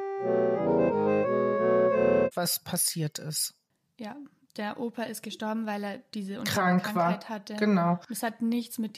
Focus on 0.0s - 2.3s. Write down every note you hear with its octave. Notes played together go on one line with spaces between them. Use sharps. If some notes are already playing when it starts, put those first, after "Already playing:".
Already playing: G4
B2 F#3 A3
E2 C#3 E3 G3 G#4
A#4
C5
G#2 D#3 G#3 A#4
C5
B2 G#3 C#5
B2 F#3 A3
E2 B2 F#3 A3 C5